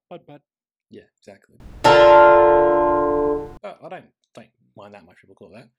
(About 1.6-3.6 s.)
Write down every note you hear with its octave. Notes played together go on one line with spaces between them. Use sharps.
D3 F4 A4 A#4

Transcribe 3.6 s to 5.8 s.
But I don't don't mind that much people call that.